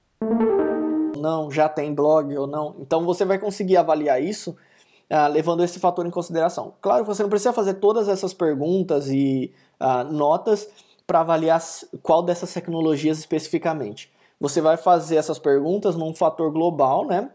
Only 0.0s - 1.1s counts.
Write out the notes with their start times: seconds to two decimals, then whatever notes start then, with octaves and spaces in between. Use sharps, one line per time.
0.22 A3
0.31 A#3
0.40 A4
0.50 G4
0.59 D#4